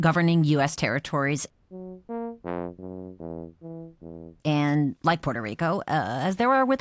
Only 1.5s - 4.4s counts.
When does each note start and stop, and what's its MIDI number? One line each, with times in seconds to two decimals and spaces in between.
1.71 1.94 54
2.09 2.31 58
2.44 2.68 41
2.78 3.12 42
3.19 3.47 40
3.62 3.88 52
4.01 4.28 40